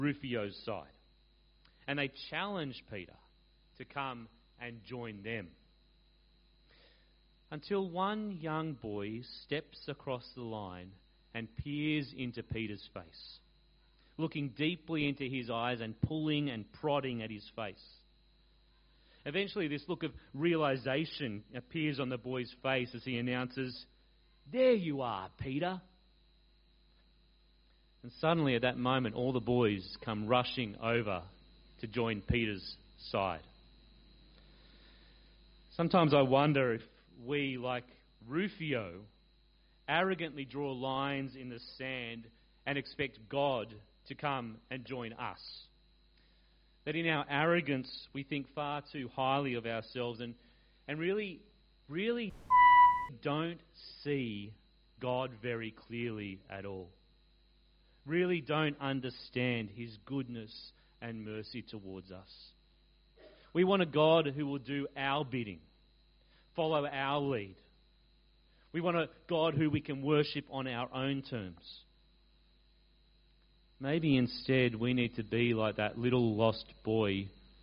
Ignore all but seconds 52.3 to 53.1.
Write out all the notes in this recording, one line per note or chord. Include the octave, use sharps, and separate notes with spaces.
B5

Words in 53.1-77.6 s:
don't see God very clearly at all. Really don't understand His goodness and mercy towards us. We want a God who will do our bidding, follow our lead. We want a God who we can worship on our own terms. Maybe instead we need to be like that little lost boy